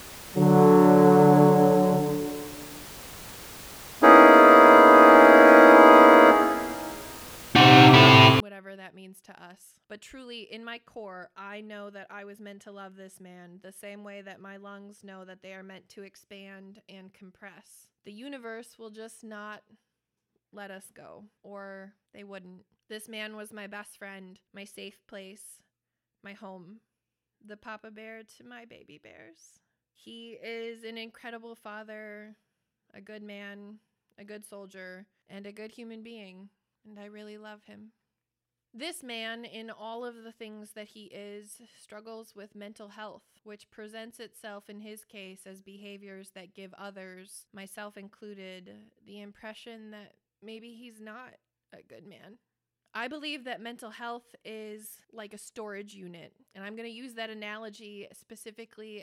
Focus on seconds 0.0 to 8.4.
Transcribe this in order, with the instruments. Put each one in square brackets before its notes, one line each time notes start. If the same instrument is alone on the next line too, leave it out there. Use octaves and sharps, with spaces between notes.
[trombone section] D3 F#3
[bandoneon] A#3 B3 C#4 D#4 E4 G#4
[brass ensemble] C3 [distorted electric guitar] D#4 F#5
[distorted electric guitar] E4 A4